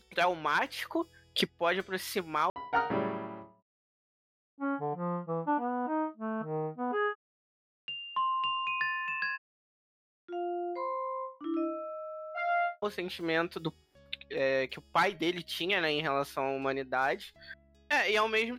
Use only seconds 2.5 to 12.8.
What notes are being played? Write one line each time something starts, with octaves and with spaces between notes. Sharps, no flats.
B5
A#4 F#5 G5 A#5 D#6 F6
A2 C#3 F#3 G3
C#4
D3
F3
E3
D4
B3
D#4
A3
D#3
B3
G#4
F7
C6
F7
D#7
A6
E7
G#6
F4 F5
C5 B5 C6
D4 E4
D#5 E6
F5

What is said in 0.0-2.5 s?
traumático que pode aproximar